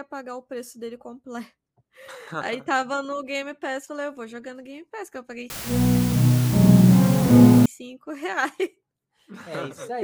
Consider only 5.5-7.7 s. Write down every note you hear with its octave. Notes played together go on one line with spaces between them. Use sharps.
B1 B3
B2 D#3
B1 E2 C3 F#3 G#3 A3
C#3 A#3 C4 C#4
A#2 C#3 F3 G#3 B3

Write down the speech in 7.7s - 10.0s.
5 reais. É isso aí.